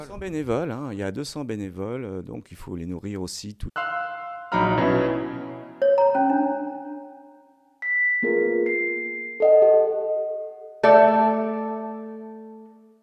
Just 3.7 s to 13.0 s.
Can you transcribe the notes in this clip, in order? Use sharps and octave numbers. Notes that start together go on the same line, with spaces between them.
F5 C6 E6 F#6
A#1 F#3 D#4 A#5 B5 F6
B2 C#4 E4
C#5
A#5
C#4
D4
B6
A#3 B3 F4 G#4 A#4
C7
A4 D#5 F#5
G4 A4 F#5
A3 A4 D5 E5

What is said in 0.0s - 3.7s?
200 bénévoles, hein, il y a 200 bénévoles, donc il faut les nourrir aussi tous